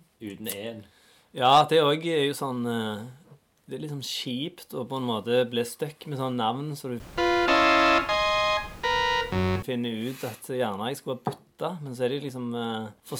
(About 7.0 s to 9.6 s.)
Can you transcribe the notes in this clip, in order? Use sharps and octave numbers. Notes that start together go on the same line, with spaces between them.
F4 B4
C#4 E4 D#5 F5 A5 C6
D#5 G#5 C6
A#4 B4
F#2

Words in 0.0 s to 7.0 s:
Uten én. Ja, det òg er jo sånn eh, Det er liksom kjipt å på en måte bli stuck med sånne navn så du